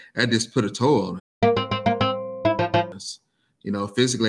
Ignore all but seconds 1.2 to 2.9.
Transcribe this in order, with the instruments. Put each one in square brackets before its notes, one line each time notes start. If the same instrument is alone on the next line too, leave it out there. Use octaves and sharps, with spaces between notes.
[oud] A#3
C4
C4
A#3
C4
E4
F3
F3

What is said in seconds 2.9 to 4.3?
us you know, physically